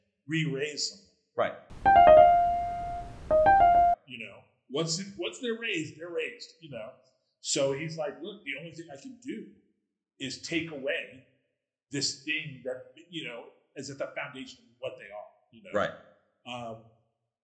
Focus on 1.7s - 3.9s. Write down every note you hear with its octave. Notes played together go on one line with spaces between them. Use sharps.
G5
F5
D#5
F5
D#5
G5
F5
F5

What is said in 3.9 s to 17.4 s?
You know, once it, once they're raised, they're raised. You know, so he's like, look, the only thing I can do is take away this thing that you know is at the foundation of what they are. You know, Right. Um,